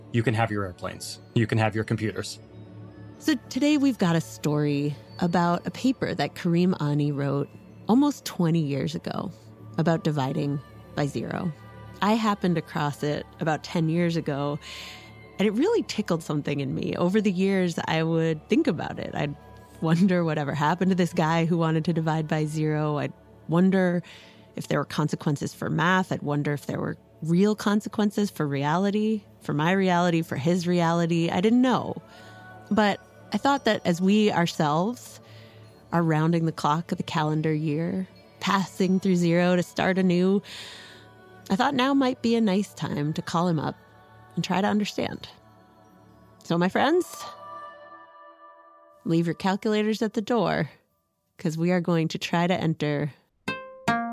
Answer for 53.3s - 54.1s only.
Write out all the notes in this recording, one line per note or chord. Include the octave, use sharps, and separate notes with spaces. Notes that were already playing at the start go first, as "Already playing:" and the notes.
C5
A#3